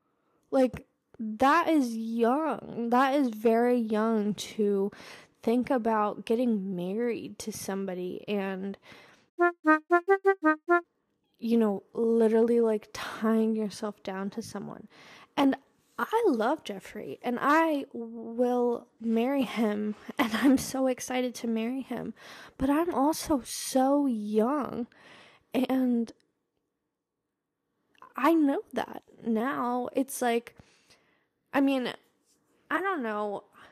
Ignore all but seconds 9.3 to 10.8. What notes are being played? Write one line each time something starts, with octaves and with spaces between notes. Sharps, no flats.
F4
D#4
F4
G4
G4
D#4
F4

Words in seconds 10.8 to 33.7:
you know literally like tying yourself down to someone. And I love Jeffrey and I will marry him and I'm so excited to marry him but I'm also so young and I know that now it's like I mean I don't know